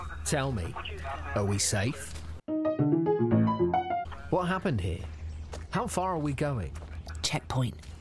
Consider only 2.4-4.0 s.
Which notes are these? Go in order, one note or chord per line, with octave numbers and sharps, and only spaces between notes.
D#4
D#5
D3
E3
G#4
A#2
A1
B5
F2
F#5
F5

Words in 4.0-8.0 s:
What happened here? How far are we going? Checkpoint.